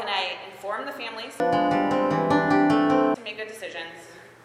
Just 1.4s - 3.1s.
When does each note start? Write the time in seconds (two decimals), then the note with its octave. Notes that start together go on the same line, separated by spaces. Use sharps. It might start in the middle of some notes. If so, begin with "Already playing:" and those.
Already playing: F3 B3 D4
1.52 G#3
1.71 G3
1.91 C4
2.11 E3
2.30 D4
2.50 G4
2.70 A3
2.90 C4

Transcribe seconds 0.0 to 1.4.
can I inform the families